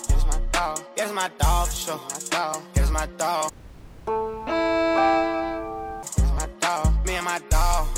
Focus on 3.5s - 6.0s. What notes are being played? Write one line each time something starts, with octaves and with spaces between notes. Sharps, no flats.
A3
E4
G5 D6